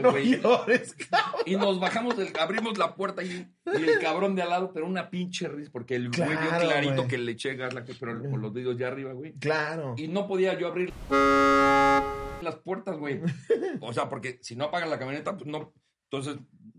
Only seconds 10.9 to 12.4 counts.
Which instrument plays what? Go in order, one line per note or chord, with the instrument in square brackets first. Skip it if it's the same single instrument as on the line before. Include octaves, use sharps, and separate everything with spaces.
[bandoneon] C#4 G#4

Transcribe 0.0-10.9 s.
No güey. llores, cabrón. Y nos bajamos, del, abrimos la puerta y, y el cabrón de al lado, pero una pinche risa, porque el güey vio Claro, clarito que le eché gas, la- pero con los vidrios ya arriba, güey. Claro. Y no podía yo abrir